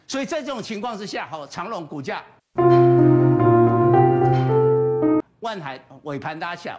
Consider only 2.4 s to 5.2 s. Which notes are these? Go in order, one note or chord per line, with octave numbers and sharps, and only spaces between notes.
C3 F4
D#4
A#2 F4
F4
C3
G4
C3 G4
A4
D#4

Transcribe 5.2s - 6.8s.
万海尾盘拉起来。